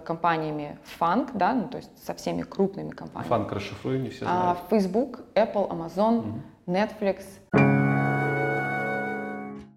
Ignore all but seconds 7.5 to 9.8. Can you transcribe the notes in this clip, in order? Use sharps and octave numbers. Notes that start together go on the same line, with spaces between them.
G#1 C#2 A2 C#3 F#5 D7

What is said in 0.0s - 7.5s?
компаниями Funk, да, ну, то есть со всеми крупными компаниями. Funk расшифруй, не все знают. А, Facebook, Apple, Amazon, угу. Netflix,